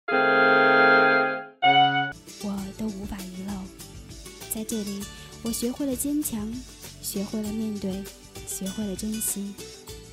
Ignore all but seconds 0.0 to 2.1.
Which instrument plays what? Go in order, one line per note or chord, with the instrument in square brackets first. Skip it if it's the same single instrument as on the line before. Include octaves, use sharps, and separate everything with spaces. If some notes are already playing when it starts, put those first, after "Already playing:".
[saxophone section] D#3 A3 C4 G#4 F5
C#3 F#5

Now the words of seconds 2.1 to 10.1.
我都无法遗漏。在这里，我学会了坚强，学会了面对，学会了珍惜，